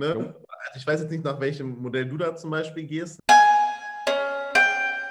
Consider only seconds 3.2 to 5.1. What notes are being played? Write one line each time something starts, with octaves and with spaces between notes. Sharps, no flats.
G#5
C#4
G5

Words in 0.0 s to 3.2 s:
Ne? Also ich weiß jetzt nicht, nach welchem Modell du da zum Beispiel gehst.